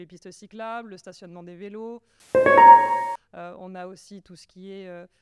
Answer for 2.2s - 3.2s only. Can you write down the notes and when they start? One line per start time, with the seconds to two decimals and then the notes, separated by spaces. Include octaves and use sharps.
2.35 C5
2.46 C#5
2.58 A#5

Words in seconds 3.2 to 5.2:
Euh, on a aussi tout ce qui est euh,